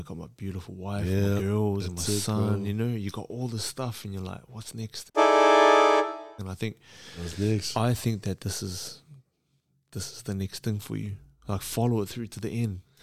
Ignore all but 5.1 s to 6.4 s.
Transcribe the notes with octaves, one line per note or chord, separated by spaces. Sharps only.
D#4 E4 G#4 A4 D5